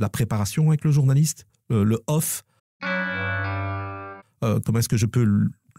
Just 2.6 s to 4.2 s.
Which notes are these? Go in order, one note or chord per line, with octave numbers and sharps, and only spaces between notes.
F#3 C#4 D4 E4
G2
G3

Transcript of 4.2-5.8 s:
comment est-ce que je peux